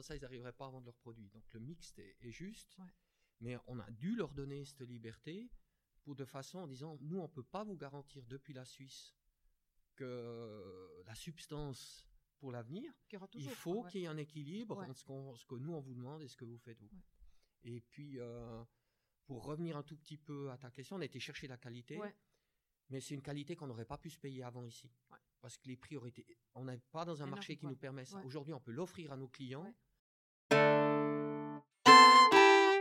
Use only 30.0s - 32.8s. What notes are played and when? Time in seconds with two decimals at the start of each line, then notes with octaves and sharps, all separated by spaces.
30.51 D3 A3 D4
31.86 B3 C4 A4 C6
32.32 E4 G4 A5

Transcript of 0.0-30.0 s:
ça, ils n'arriveraient pas à vendre leurs produits. Donc, le mixte est, juste. Mais on a dû leur donner cette liberté pour de façon en disant, nous, on ne peut pas vous garantir depuis la Suisse que la substance pour l'avenir, il faut qu'il y ait un équilibre entre ce, que nous on vous demande et ce que vous faites vous. Et puis, euh, pour revenir un tout petit peu à ta question, on a été chercher la qualité. Mais c'est une qualité qu'on n'aurait pas pu se payer avant ici. Parce que les prix auraient été. On n'est pas dans un marché qui nous permet ça. Aujourd'hui, on peut l'offrir à nos clients